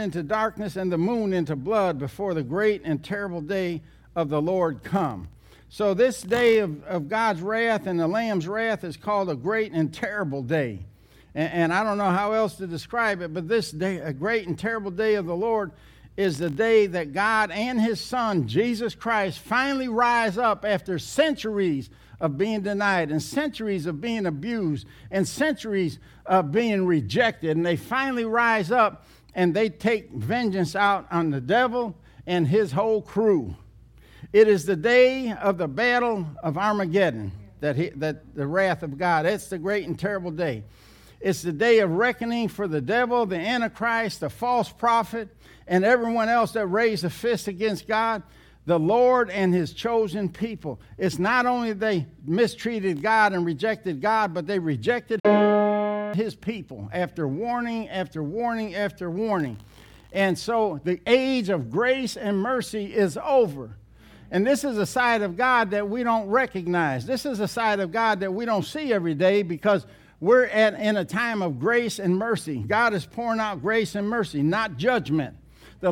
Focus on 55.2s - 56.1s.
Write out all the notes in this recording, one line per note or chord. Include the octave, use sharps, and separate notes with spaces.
G#3 G#4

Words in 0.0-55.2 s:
into darkness and the moon into blood before the great and terrible day of the Lord come. So, this day of, of God's wrath and the Lamb's wrath is called a great and terrible day. And, and I don't know how else to describe it, but this day, a great and terrible day of the Lord, is the day that God and His Son, Jesus Christ, finally rise up after centuries of being denied and centuries of being abused and centuries of being rejected. And they finally rise up and they take vengeance out on the devil and his whole crew. It is the day of the battle of Armageddon, that, he, that the wrath of God. That's the great and terrible day. It's the day of reckoning for the devil, the Antichrist, the false prophet, and everyone else that raised a fist against God the Lord and his chosen people. It's not only they mistreated God and rejected God, but they rejected